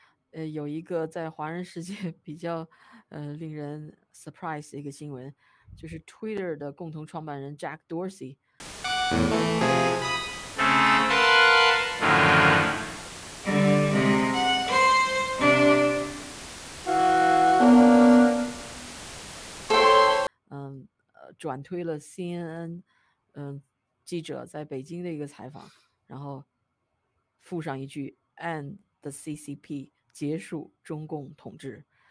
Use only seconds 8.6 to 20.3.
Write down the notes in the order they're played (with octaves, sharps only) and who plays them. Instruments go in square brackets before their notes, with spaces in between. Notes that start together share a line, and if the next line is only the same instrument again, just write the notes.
[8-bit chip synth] F#5 D6
E2 A2
E3 A3
C3 F3 G#4
B5 D#6
[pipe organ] C#3 A3 C4 A4
A#4 B4 F5 F#5 A5 C6
F#2 A2 D3 D#3 F3
[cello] D3 G3
C3 G#3
F#5
C5
C3 D4
[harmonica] E3 F#4 [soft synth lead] F5
[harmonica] A#3 C#4 D4 [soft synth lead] B3
[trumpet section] E4 C6 [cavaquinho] A4 G5 [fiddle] C5 C#5